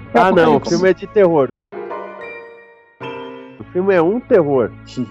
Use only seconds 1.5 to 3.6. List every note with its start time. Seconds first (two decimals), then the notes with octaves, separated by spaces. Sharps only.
1.72 G3 F4 G4 G#4 A#4 B4
1.90 B4 D5 D#5 A#5 C6 D6
2.19 A#4 A#6 D7
3.00 C3 A#4 A5 B5 E7 G7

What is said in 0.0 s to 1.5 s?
ah, não, o filme é de terror.